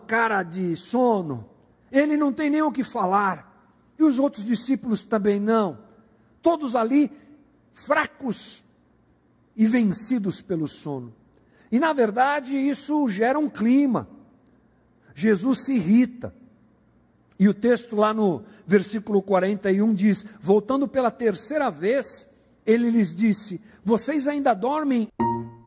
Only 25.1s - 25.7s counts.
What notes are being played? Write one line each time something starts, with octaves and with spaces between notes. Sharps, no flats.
A#2 A#5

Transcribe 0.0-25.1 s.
cara de sono. Ele não tem nem o que falar. E os outros discípulos também não. Todos ali fracos e vencidos pelo sono. E na verdade isso gera um clima. Jesus se irrita. E o texto lá no versículo 41 diz: Voltando pela terceira vez, ele lhes disse: Vocês ainda dormem